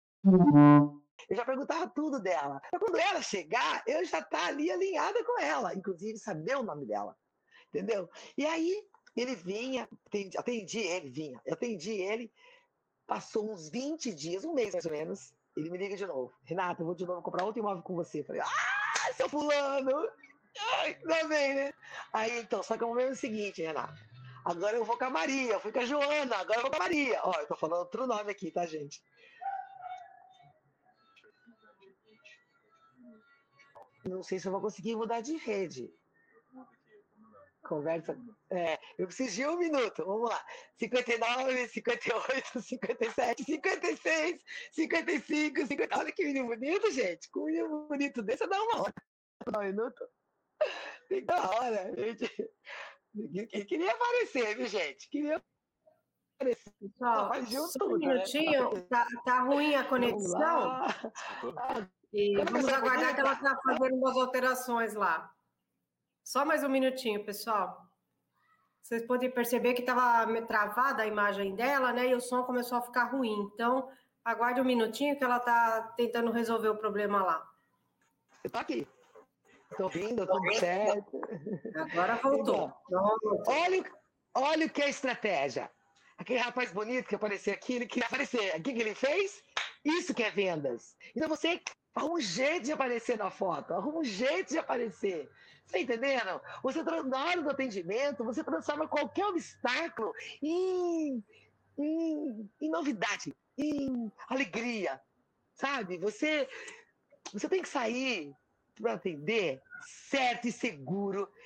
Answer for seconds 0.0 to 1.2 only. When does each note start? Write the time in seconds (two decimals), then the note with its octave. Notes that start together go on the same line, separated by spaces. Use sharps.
0.24 G3
0.31 F#3
0.38 F3
0.45 D4
0.52 D3